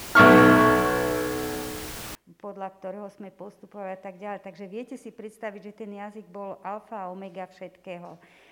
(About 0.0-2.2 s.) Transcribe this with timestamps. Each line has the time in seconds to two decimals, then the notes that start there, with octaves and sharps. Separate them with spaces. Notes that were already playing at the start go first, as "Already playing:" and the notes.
0.15 B1 E5 C#6 F6